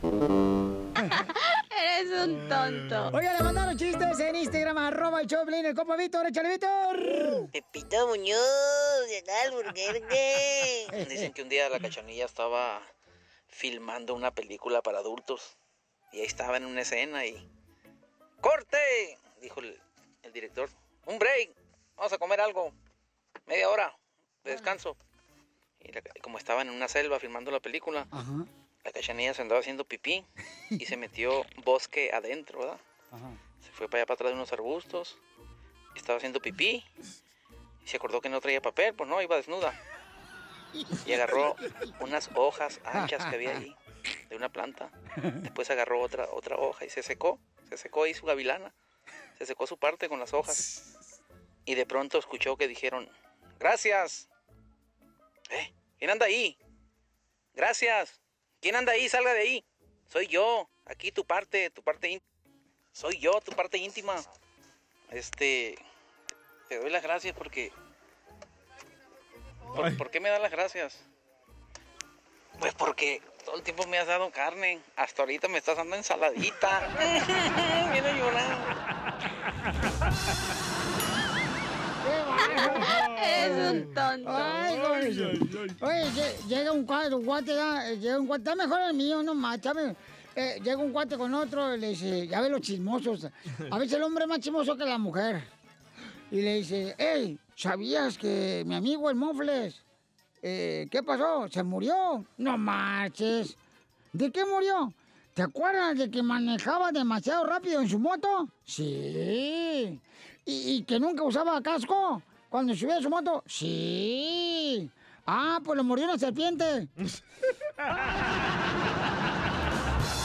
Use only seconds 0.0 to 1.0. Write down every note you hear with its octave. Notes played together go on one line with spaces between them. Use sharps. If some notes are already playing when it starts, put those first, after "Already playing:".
E2
G#2
D3
G2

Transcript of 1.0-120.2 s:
Eres un tonto. Oiga, le mandaron chistes en Instagram, arroba el Choplin, el copa Víctor, échale Víctor. Pepito Muñoz, de Alburquerque. Dicen que un día la cachanilla estaba filmando una película para adultos. Y ahí estaba en una escena y. ¡Corte! Dijo el, el director. ¡Un break! Vamos a comer algo. Media hora de descanso. Y la- como estaba en una selva filmando la película, la cachanilla se andaba haciendo pipí y se metió bosque adentro, ¿verdad? Se fue para allá para atrás de unos arbustos. Estaba haciendo pipí. Y se acordó que no traía papel, pues no, iba desnuda. Y agarró unas hojas anchas que había ahí, de una planta. Después agarró otra, otra hoja y se secó. Se secó ahí su gavilana. Se secó su parte con las hojas. Y de pronto escuchó que dijeron, gracias. ¿Eh? ¿Quién anda ahí? Gracias. ¿Quién anda ahí? Salga de ahí. Soy yo. Aquí tu parte, tu parte íntima. Soy yo, tu parte íntima. Este, te doy las gracias porque... ¿Por, por qué me das las gracias? Pues porque todo el tiempo me has dado carne. Hasta ahorita me estás dando ensaladita. Quiero llorar. Eres un tonto. Ay. Oye, lle- llega un cuate, un eh, llega un cuate, está mejor el mío, no más, eh, llega un cuate con otro y le dice, ya ve los chismosos. A veces el hombre es más chismoso que la mujer. Y le dice, hey, ¿sabías que mi amigo el Mofles, eh, ¿qué pasó? ¿Se murió? No marches. ¿De qué murió? ¿Te acuerdas de que manejaba demasiado rápido en su moto? Sí. ¿Y, y que nunca usaba casco cuando subía a su moto? Sí. Ah, pues lo murió una serpiente.